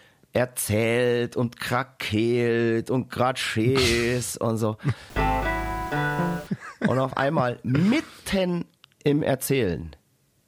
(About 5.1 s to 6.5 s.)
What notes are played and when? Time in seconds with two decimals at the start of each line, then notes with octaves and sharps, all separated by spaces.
5.16 G#1 C3 A3 C4
5.42 F#3 E4
5.92 D3 B4
6.18 F3